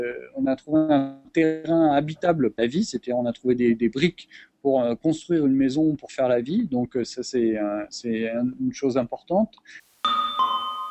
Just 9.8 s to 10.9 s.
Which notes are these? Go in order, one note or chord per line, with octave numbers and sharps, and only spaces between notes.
D#6
C6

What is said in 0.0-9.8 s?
on a trouvé un terrain habitable la vie, c'était on a trouvé des, briques pour euh, construire une maison pour faire la vie, donc ça c'est c'est une chose importante.